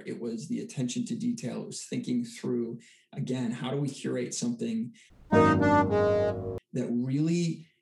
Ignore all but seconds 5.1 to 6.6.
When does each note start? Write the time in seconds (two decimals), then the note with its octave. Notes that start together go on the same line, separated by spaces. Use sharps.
5.32 G#1 F#2 D#3 A#3 D#4
5.61 D4
5.89 G#3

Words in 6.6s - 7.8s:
that really